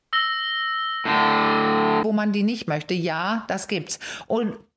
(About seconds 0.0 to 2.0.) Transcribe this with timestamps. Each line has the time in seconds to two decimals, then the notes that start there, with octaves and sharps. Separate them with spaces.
0.13 E6 A#6 G7
1.05 A2 D3